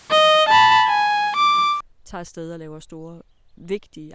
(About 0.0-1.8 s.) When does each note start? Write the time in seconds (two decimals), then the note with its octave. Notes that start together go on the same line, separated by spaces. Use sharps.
0.11 D#5
0.49 A5 B5
0.88 G#5
1.37 D6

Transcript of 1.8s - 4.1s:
tager afsted og laver store, vigtige